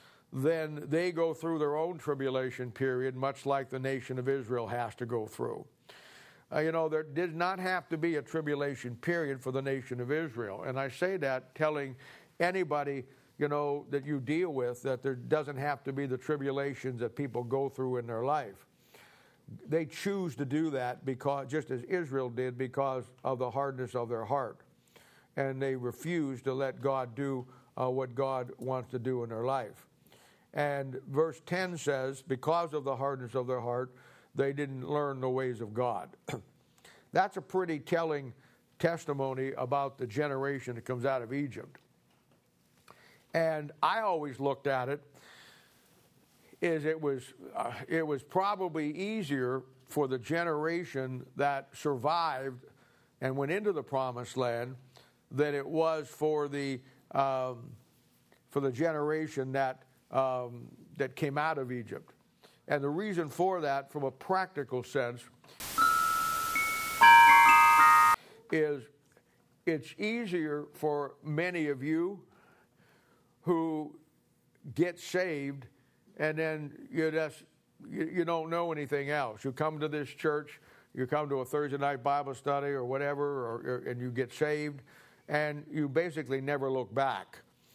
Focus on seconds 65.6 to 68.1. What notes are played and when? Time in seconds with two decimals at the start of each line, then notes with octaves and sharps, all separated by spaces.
65.78 E6 F6
66.55 C#7
67.01 A#5 C6 G6 G#6 D7 F#7
67.28 C#6 C7 C#7
67.46 D#6 C7 E7
67.78 C6 D#6 F6 A#6